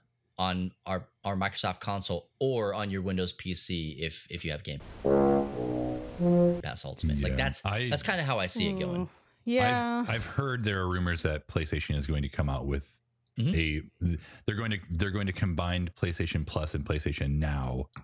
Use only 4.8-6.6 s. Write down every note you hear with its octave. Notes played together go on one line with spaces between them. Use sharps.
C#2
B1
F3